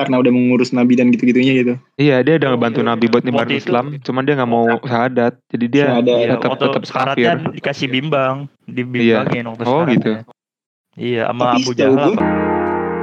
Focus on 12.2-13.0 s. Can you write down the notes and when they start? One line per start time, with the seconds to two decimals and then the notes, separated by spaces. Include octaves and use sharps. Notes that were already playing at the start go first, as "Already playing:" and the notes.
Already playing: F2 F3 G#3 D#4 A#4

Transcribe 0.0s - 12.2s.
karena udah mengurus nabi dan gitu-gitunya gitu. Iya dia udah Oh, ngebantu iya. Nabi buat Waktu nyebarin itu- Islam, cuman dia nggak mau syahadat, jadi dia Syahadat. Iya, tetap waktu tetap syaratnya kafir. dikasih bimbang, dibimbangin waktu Oh, syaratnya. gitu. Iya, sama Tapi Abu setahu Jahal gue apa?